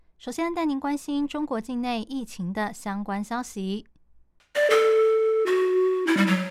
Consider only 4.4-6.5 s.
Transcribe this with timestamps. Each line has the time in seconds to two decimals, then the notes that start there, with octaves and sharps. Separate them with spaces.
4.55 D5
4.70 A4
5.46 F#4
6.07 E4
6.17 G3
6.27 F#3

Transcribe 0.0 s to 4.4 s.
首先带您关心中国境内疫情的相关消息。